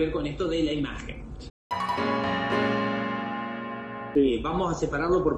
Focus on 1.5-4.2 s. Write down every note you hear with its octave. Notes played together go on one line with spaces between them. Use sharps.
B1 B5
C#6
B5
A#2 G#3 C#4
B1
A#2 G#3 C#4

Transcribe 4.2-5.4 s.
vamos a separarlo por